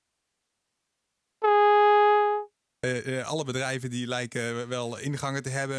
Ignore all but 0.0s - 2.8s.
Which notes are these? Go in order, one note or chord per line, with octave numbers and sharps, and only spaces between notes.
G#4